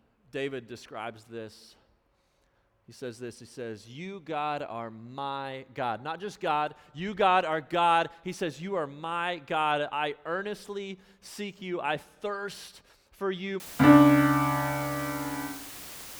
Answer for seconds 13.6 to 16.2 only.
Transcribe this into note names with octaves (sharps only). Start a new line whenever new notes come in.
C#2 D4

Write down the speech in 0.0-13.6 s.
David describes this he says this He says, You, God, are my God. Not just God, you, God, are God. He says, You are my God. I earnestly seek you. I thirst for you.